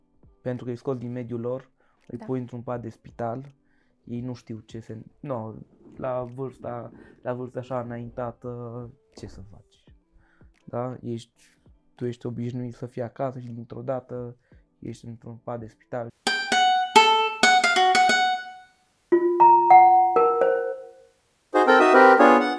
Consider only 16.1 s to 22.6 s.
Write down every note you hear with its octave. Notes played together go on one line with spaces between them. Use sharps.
G5
F#5
A4
F#5
F5
F#4
F#5
F#5
F4
A#5
F#5
A#4
C5
D#4 F#4 G#4 C5
C4 A4 A#4 G5
D#4 F#4 E5 D#6
C4 G4 A#4 B4
B3 D4 F4 G#4 C#5
F#5